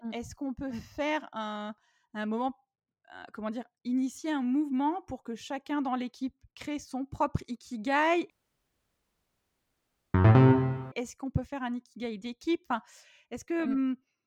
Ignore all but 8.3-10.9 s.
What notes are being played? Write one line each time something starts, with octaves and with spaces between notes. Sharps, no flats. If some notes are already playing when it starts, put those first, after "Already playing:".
F#2
A2
C3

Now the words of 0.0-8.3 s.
Mmh. Est-ce qu'on peut mmh. faire un, moment, comment dire, initier un mouvement pour que chacun dans l'équipe crée son propre ikigai?